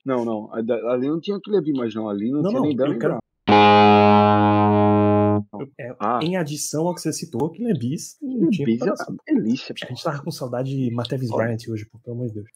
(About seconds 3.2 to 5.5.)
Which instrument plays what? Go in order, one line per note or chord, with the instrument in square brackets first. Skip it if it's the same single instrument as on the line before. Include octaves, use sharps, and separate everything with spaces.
[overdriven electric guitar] G#2 G#4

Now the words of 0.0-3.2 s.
Não, não, a ali não tinha que levar mais não, ali não, Não, tinha não, nem nem quero,